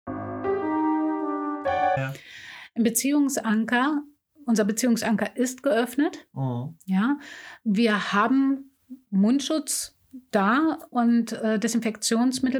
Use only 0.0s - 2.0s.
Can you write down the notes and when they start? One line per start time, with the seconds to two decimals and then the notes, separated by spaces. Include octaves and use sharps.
0.07 G#1
0.44 G4 G#4
0.60 D#4
1.20 D4
1.65 C#5 D5 F#5 G5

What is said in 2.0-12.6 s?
ja. Im Beziehungsanker, unser Beziehungsanker ist geöffnet. Mhm. Ja, wir haben Mundschutz da und äh, Desinfektionsmittel